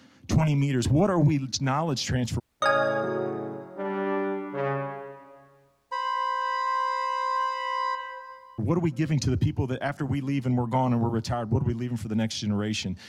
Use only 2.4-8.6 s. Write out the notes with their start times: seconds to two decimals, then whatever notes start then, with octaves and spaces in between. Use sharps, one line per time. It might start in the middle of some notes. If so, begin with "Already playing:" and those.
2.62 A2 C#3 C#5 D#5 G#5 F6
3.03 F#3
3.77 G3 D4
4.53 C#3
5.92 C5 B5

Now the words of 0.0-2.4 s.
20 meters. What are we knowledge transfer?